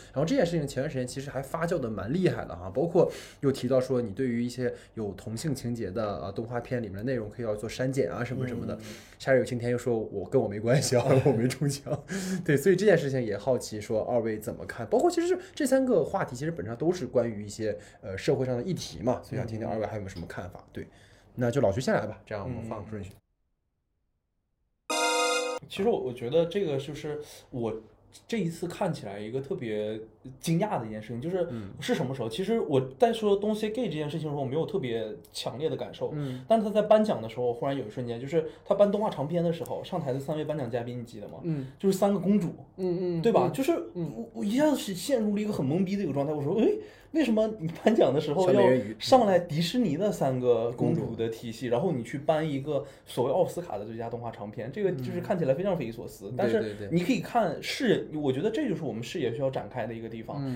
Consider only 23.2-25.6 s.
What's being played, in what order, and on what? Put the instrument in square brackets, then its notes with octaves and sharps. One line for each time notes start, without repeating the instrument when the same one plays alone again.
[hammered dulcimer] C4 D#4 B4 [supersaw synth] F5 D#6